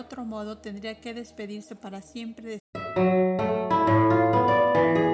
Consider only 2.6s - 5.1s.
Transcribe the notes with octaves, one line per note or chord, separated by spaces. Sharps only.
E5
F#3
A3
E4
A2
F4
B3
D5
E3
G#4